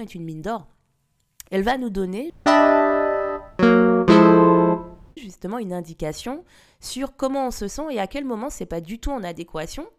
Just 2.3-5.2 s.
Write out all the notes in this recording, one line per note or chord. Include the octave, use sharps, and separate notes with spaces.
D4 G4 D#5 E5 A5 B5
F#3 A#3
F3 G#3 E4 A4 C5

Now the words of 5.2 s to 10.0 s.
justement une indication sur comment on se sent et à quel moment c'est pas du tout en adéquation